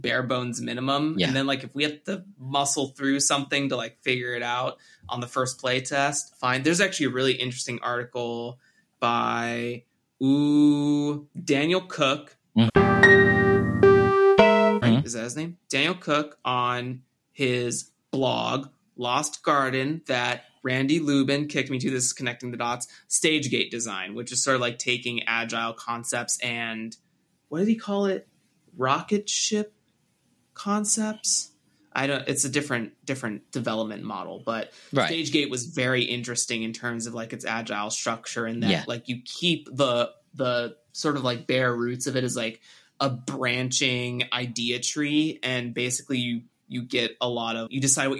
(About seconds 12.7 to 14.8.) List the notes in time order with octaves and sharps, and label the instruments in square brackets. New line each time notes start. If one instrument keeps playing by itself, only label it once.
[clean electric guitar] E2 G2 A#2 [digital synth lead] G4
[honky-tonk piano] A#6
[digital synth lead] G4
[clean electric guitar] G#3 A#4 [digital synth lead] E5